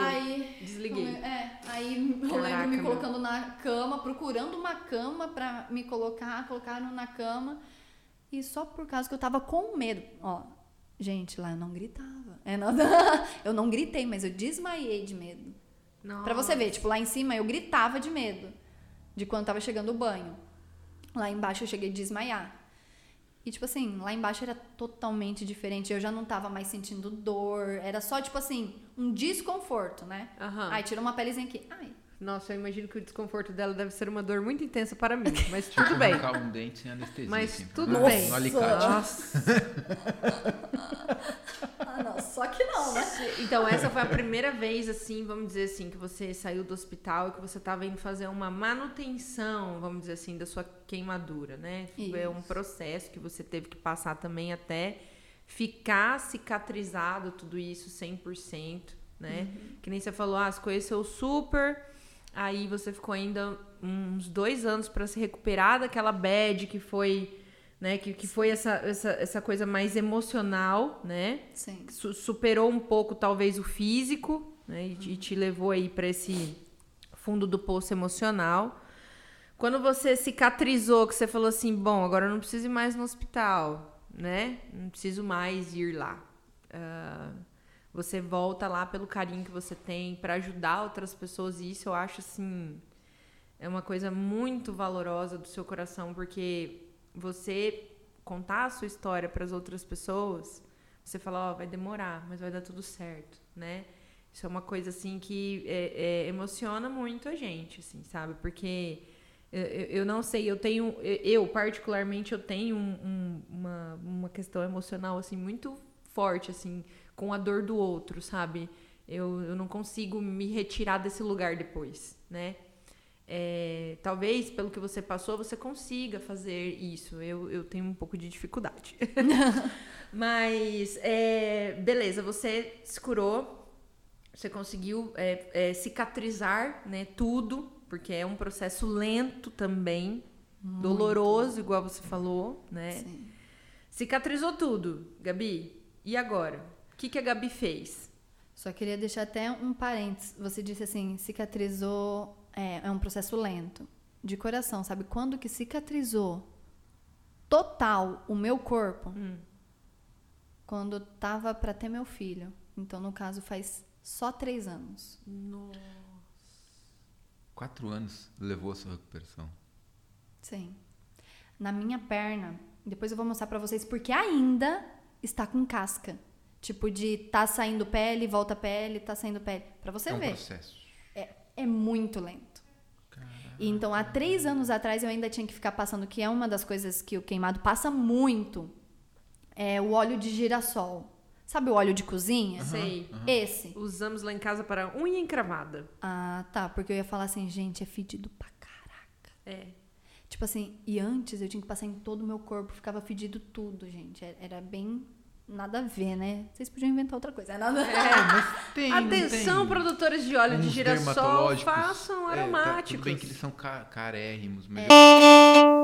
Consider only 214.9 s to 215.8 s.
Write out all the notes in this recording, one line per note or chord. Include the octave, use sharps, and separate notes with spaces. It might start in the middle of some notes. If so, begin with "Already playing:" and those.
Already playing: D4
D4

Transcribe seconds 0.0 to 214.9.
Aí, Desliguei. É, aí eu Caraca, lembro me meu. colocando na cama, procurando uma cama pra me colocar, colocaram na cama. E só por causa que eu tava com medo. Ó, gente, lá eu não gritava. É, não, eu não gritei, mas eu desmaiei de medo. Nossa. Pra você ver, tipo, lá em cima eu gritava de medo. De quando tava chegando o banho. Lá embaixo eu cheguei a desmaiar. E, tipo assim, lá embaixo era totalmente diferente. Eu já não tava mais sentindo dor. Era só, tipo assim, um desconforto, né? Aham. Ai, tirou uma pelezinha aqui. Ai. Nossa, eu imagino que o desconforto dela deve ser uma dor muito intensa para mim. Mas tudo bem. Arrancar um dente sem anestesia. Mas assim, tudo bem. No alicate. Nossa. Ah, não, só que não, né? Então, essa foi a primeira vez, assim, vamos dizer assim, que você saiu do hospital e que você estava indo fazer uma manutenção, vamos dizer assim, da sua queimadura, né? É um Isso. processo que você teve que passar também até ficar cicatrizado tudo isso 100%, né? Que nem você falou, ah, você conheceu o super, aí você ficou ainda uns dois anos para se recuperar daquela bad que foi... Né, que, que foi essa, essa, essa coisa mais emocional, né? Sim. su- superou um pouco talvez o físico, né? E, te- e te levou aí para esse fundo do poço emocional. Quando você cicatrizou, que você falou assim, bom, agora eu não preciso ir mais no hospital. né? Não preciso mais ir lá. Uh, você volta lá pelo carinho que você tem para ajudar outras pessoas e isso eu acho assim é uma coisa muito valorosa do seu coração porque você contar a sua história para as outras pessoas, você fala, ó, oh, vai demorar, mas vai dar tudo certo, né? Isso é uma coisa assim que é, é, emociona muito a gente, assim, sabe? Porque eu, eu não sei, eu tenho, eu particularmente eu tenho um, um, uma, uma questão emocional assim muito forte, assim, com a dor do outro, sabe? Eu, eu não consigo me retirar desse lugar depois, né? É, talvez pelo que você passou você consiga fazer isso. Eu, eu tenho um pouco de dificuldade. Mas, é, beleza, você se curou, você conseguiu é, é, cicatrizar né, tudo, porque é um processo lento também, Muito. doloroso, igual você falou, né? Sim. Cicatrizou tudo, Gabi. E agora? O que, que a Gabi fez? Só queria deixar até um parênteses. Você disse assim, cicatrizou é, é um processo lento, de coração, sabe? Quando que cicatrizou total o meu corpo? Hum. Quando tava para ter meu filho. Então, no caso, faz só três anos. Nossa. Quatro anos levou a sua recuperação. Sim. Na minha perna, depois eu vou mostrar para vocês, porque ainda está com casca. Tipo de tá saindo pele, volta pele, tá saindo pele. Para você é um ver. processo é muito lento. E então, há três anos atrás, eu ainda tinha que ficar passando, que é uma das coisas que o queimado passa muito, é o óleo de girassol. Sabe o óleo de cozinha? Uhum, Sei. Uhum. Esse. Usamos lá em casa para unha encravada. Ah, tá. Porque eu ia falar assim, gente, é fedido pra caraca. É. Tipo assim, e antes eu tinha que passar em todo o meu corpo, ficava fedido tudo, gente. Era bem Nada a ver, né? Vocês podiam inventar outra coisa. É nada... É, mas tem. Atenção, tem. produtores de óleo Uns de girassol, façam aromáticos. É, tá, tudo bem que eles são carérrimos, mas é.